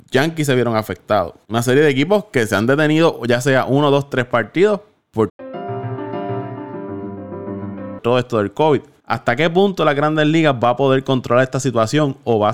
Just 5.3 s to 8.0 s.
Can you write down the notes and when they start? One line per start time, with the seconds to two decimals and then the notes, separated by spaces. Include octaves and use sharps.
5.39 C4
5.54 G3 F5
5.68 C3
5.83 C3
5.98 D4
6.13 G3 F5
6.29 C3
6.42 C3
6.57 D4
6.73 G3
6.88 G2
7.02 G2
7.17 C4
7.32 G3
7.47 G2
7.62 G2
7.77 C4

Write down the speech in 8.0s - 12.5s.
todo esto del COVID. ¿Hasta qué punto la Grandes Ligas va a poder controlar esta situación o va a